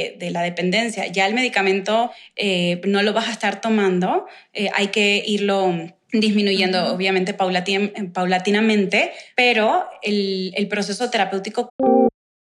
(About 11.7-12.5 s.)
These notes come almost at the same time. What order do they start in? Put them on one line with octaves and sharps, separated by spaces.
C4 G4 A#3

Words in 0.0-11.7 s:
de, la dependencia. Ya el medicamento eh, no lo vas a estar tomando, eh, hay que irlo disminuyendo obviamente paulatinamente, pero el, el proceso terapéutico